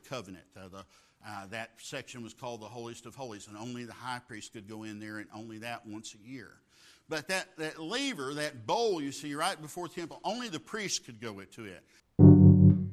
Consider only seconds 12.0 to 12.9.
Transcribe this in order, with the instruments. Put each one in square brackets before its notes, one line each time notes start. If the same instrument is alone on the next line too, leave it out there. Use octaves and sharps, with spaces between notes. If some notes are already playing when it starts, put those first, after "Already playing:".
[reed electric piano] G2 D3 F#3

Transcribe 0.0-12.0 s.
Covenant, uh, the uh, that section was called the holiest of holies, and only the high priest could go in there, and only that once a year. But that, that that bowl you see right before the temple, only the priest could go to it,